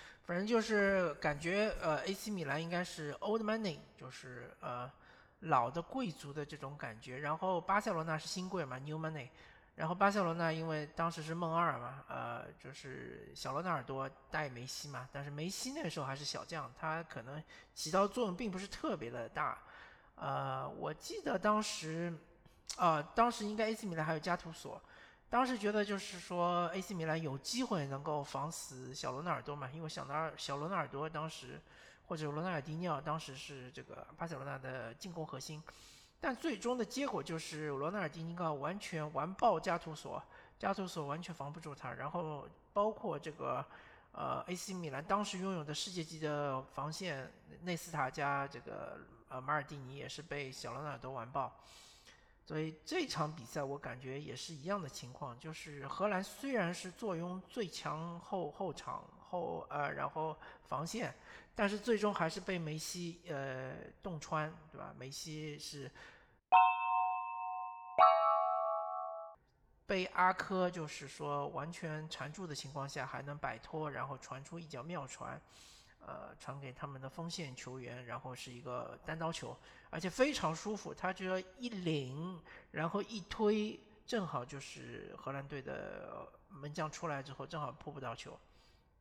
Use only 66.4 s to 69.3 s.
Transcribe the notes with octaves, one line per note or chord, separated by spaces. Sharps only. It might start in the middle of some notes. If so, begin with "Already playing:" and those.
F#5 A#5 C6 E7
E5 F#5 G#5 C#6 D6 E6